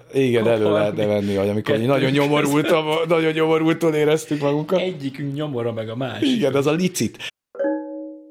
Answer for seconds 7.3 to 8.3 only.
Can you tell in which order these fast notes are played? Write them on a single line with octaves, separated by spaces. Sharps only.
B4 C#5 D#4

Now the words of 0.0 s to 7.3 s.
Igen, elő kapni. lehetne venni, hogy amikor nagyon nyomorultam, nagyon nyomorultul éreztük magunkat. Egyikünk nyomora meg a másik. Igen, az a licit.